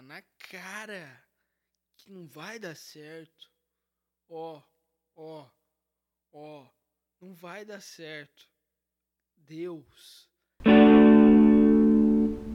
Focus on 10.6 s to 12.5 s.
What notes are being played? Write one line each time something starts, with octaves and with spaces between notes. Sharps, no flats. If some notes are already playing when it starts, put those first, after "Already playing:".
A3 D4 F#4